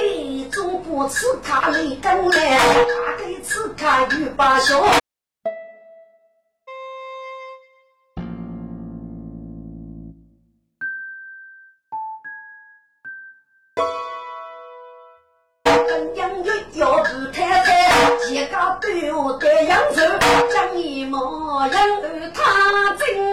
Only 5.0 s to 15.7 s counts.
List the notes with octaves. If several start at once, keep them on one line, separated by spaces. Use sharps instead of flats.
E5
C5
A1 F3 A#3
G6
A5
G#6
G6
B4 E5 C#6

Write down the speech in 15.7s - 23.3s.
跟养鱼要不太太，几个对我的养子，讲一模样儿他真